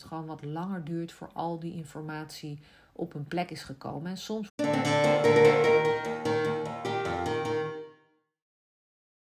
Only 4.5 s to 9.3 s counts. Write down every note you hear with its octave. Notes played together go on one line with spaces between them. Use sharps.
D4
D3
C4
D3
D#2 C5
D3 A#4
A#4
D#2 C5
D#3 A#4
D#3
D#2
D#3
D#2
D#2
D#3 G4
F2
D#3
D#3